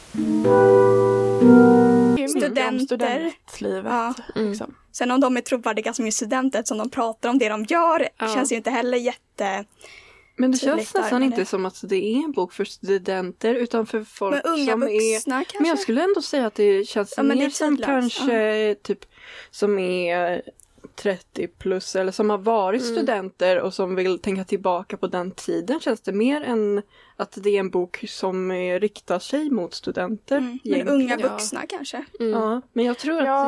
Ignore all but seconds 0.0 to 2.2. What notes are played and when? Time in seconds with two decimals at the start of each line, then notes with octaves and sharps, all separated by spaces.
0.14 A3 D#4
0.44 A#2 G4 B4
1.40 F#3 B3 A#4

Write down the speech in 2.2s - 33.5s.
ju mycket om Studenter. studentlivet. Ja. Liksom. Sen om de är trovärdiga som är studenter, som de pratar om det de gör, Ja. känns ju inte heller jätte... Men det känns nästan inte det. som att det är en bok för studenter utan för folk Men unga som är... vuxna kanske? Men jag skulle ändå säga att det känns Ja, det mer är som kanske typ som är 30 plus eller som har varit Mm. studenter och som vill tänka tillbaka på den tiden känns det mer än att det är en bok som eh, riktar sig mot studenter. Mm. Men unga Ja. vuxna kanske? Mm. Ja, men jag tror Ja.